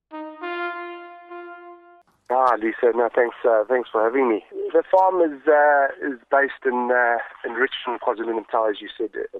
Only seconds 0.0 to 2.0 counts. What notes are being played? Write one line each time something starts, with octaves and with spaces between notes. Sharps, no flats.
D#4
F4
F4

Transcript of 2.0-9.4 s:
Ah, Lisa, no, thanks, uh, thanks for having me. The farm is uh, is based in uh, in Richmond, KwaZulu-Natal, as you said a